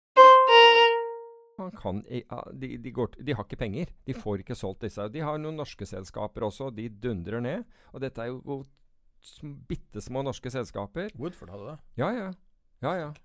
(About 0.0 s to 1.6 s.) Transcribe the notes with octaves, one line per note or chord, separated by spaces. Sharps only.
C5
A#4